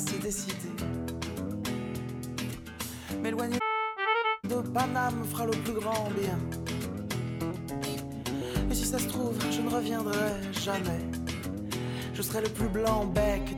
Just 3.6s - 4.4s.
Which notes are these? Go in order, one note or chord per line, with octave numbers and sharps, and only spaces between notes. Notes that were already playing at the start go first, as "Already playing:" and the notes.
Already playing: A4
G4
A4
A#4
A4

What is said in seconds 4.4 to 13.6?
de Paname fera le plus grand bien. Mais si ça se trouve, je ne reviendrai jamais. Je serai le plus blanc bec